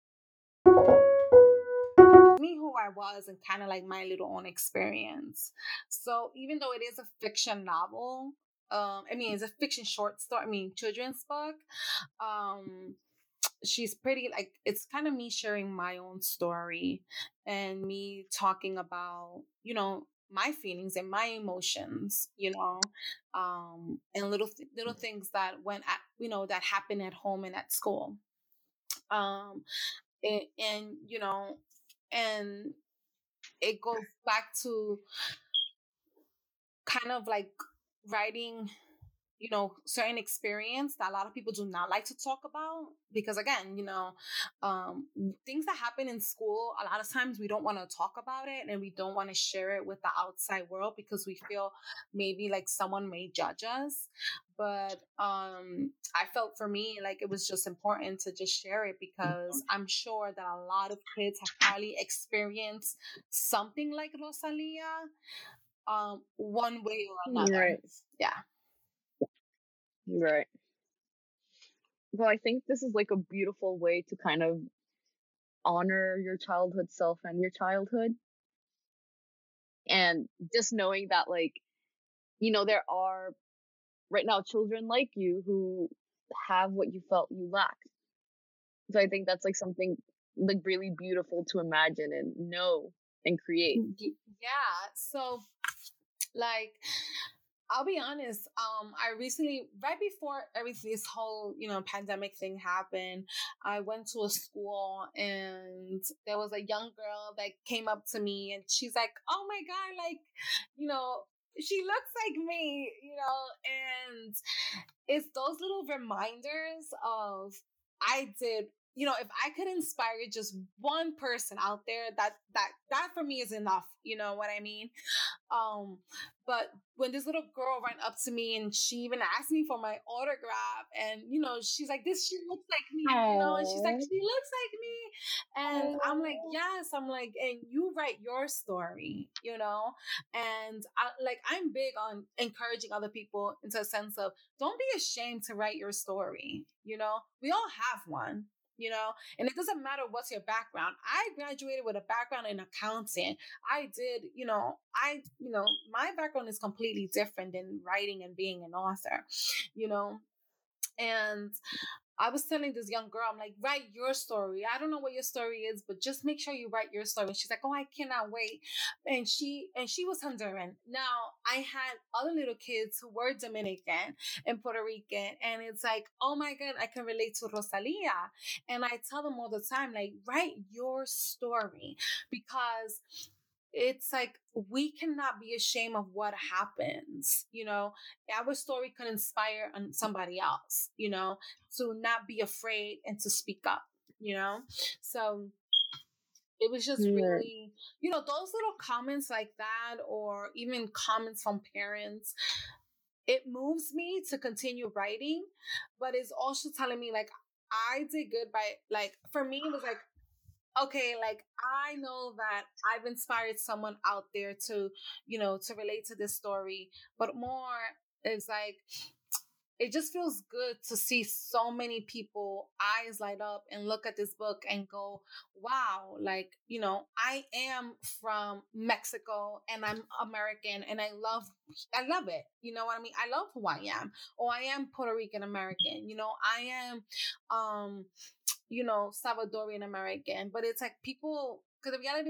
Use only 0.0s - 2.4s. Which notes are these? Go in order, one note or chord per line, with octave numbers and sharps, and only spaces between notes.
F#4
C#5
C#5
B4
F#4
F#4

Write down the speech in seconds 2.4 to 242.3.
me who I was and kind of like my little own experience. So even though it is a fiction novel, um, I mean it's a fiction short story, I mean children's book, um, she's pretty like it's kind of me sharing my own story and me talking about, you know, my feelings and my emotions you know um and little th- little mm. things that went at you know that happen at home and at school um and, and you know and it goes back to kind of like writing you know certain experience that a lot of people do not like to talk about because again you know um, things that happen in school a lot of times we don't want to talk about it and we don't want to share it with the outside world because we feel maybe like someone may judge us but um i felt for me like it was just important to just share it because mm-hmm. i'm sure that a lot of kids have probably experienced something like rosalia um one way or another right. yeah Right. Well, I think this is like a beautiful way to kind of honor your childhood self and your childhood. And just knowing that, like, you know, there are right now children like you who have what you felt you lacked. So I think that's like something like really beautiful to imagine and know and create. Yeah. So like I'll be honest. Um, I recently, right before everything, this whole you know pandemic thing happened, I went to a school and there was a young girl that came up to me and she's like, "Oh my god, like, you know, she looks like me, you know, and it's those little reminders of I did you know, if I could inspire just one person out there, that that that for me is enough. You know what I mean? Um, but when this little girl ran up to me and she even asked me for my autograph, and you know, she's like, "This she looks like me," Aww. you know, and she's like, "She looks like me," and Aww. I'm like, "Yes," I'm like, and you write your story, you know, and I like I'm big on encouraging other people into a sense of don't be ashamed to write your story. You know, we all have one you know? And it doesn't matter what's your background. I graduated with a background in accounting. I did you know i you know my background is completely different than writing and being an author you know? And I was telling this young girl, I'm like, write your story. I don't know what your story is, but just make sure you write your story. And she's like, oh, I cannot wait. And she and she was Honduran. Now I had other little kids who were Dominican and Puerto Rican, and it's like, oh my god, I can relate to Rosalia. And I tell them all the time, like, write your story because it's like we cannot be ashamed of what happens you know? Our story can inspire somebody else you know? To not be afraid and to speak up you know? So it was just really you know those little comments like that or even comments from parents it moves me to continue writing but it's also telling me like i did good by like for me it was like okay, like I know that I've inspired someone out there to, you know, to relate to this story, but more is like, it just feels good to see so many people eyes light up and look at this book and go wow like you know i am from mexico and i'm american and i love i love it. You know what i mean? I love who i am or i am puerto rican american. You know i am um you know, Salvadorian American, but it's like people because the reality